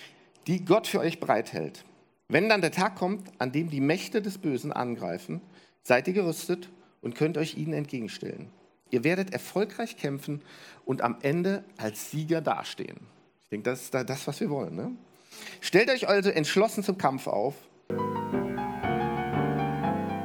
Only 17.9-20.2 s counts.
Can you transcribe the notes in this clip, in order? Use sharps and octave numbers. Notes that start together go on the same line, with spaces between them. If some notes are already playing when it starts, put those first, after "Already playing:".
Already playing: G#2 D#3 F#3 B3
B5
A#5
C#2 B2 G3
G#5
D2 C#3 F3 A#3 F#5
G#5
F#5
D2 D3 G3 A#3 C#4 F#5
G5
G2 E3 A3 C4 G#5
G5